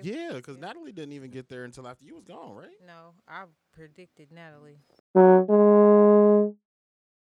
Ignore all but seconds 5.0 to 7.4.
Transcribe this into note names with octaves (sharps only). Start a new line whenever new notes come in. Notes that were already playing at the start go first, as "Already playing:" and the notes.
F#3
G#3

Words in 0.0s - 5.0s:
Yeah, because Natalie didn't even get there until after you was gone, right? No, I predicted Natalie.